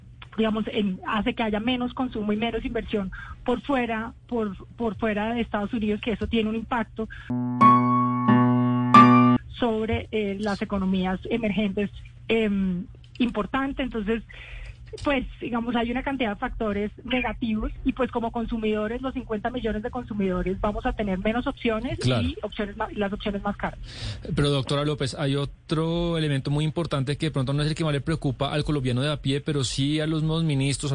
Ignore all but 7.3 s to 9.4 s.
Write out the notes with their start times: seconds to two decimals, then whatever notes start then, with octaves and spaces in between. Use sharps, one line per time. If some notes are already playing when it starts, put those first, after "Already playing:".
Already playing: B2
7.61 B2 C#6
8.28 B2
8.94 B2 D6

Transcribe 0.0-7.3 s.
digamos, hace que haya menos consumo y menos inversión por fuera, por, por fuera de Estados Unidos, que eso tiene un impacto